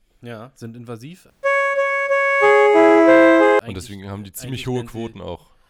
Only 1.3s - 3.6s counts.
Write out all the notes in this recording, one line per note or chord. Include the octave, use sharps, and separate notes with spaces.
C#5
C#5
C#5
G#4
E4
C5
G#4